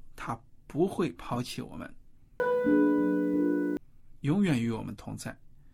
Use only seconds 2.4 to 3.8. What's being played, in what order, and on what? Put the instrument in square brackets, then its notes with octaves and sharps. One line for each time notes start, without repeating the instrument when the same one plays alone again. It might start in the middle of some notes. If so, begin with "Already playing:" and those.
Already playing: [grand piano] B4
[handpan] F#3 A#3 D4 G#4
F#3
D4 F4 A#4